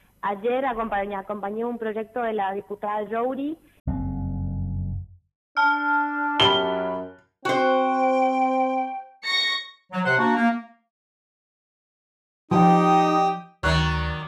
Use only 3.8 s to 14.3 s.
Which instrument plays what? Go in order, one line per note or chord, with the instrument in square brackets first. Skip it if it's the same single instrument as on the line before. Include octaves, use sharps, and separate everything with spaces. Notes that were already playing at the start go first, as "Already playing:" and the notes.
[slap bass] F#1 F2 C4
[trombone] D4 [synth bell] A5 F6
[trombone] F#2 [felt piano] G4 C#5 B5 [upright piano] G7
[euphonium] C4 [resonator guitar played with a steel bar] F#4 C5 [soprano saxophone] G5
[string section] C#6 A#6 C#7
[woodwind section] F#3
C3 C5 F#5
A#3 D4 F#4
A#3
[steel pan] F3 [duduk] D#4 [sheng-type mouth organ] G4 G5 D#6 [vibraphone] D5 D#5 D6
[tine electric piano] D2 C#6 F#6 [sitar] D#3 F#3 [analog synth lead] D5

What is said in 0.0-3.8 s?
ayer acompañé, acompañé un proyecto de la diputada Jouri,